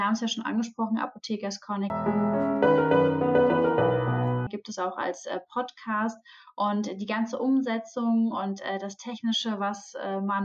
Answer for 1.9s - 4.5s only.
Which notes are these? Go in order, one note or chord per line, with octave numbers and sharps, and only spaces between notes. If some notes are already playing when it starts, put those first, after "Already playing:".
Already playing: E1 E5
G#3
C#4
D#3 B4
A#4
F#2 B4
B3
B4
E3 B4
A#4
B1 B4
B2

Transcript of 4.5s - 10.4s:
gibt es auch als Podcast und die ganze Umsetzung und äh, das Technische, was äh, man